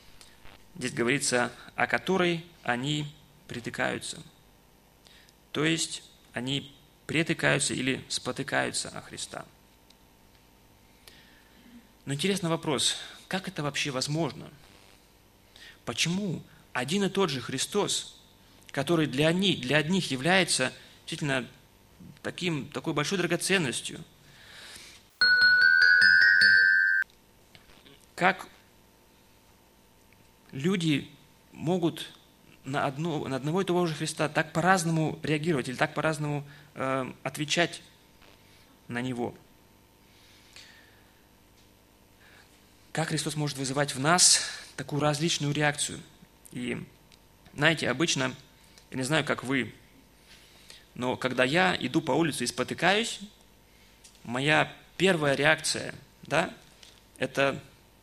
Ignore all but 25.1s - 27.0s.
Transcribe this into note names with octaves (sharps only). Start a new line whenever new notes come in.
F#6
F#6
G6
F#6 G#6
G6 A6
G#6 A#6
G6 A6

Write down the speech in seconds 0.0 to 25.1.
Здесь говорится, о которой они притыкаются. То есть они притыкаются или спотыкаются о Христа. Но интересный вопрос, как это вообще возможно? Почему один и тот же Христос, который для них, для одних является действительно таким, такой большой драгоценностью,